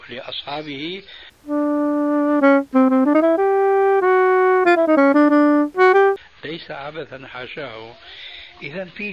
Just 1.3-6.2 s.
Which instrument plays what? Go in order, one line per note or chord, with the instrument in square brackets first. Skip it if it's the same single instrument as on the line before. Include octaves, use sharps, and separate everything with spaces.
[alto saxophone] D4
C#4
C4
C4
D4
D#4
E4
G4
F#4
F4
E4
D#4
C#4
D4
D4
F#4
G4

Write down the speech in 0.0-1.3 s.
لأصحابه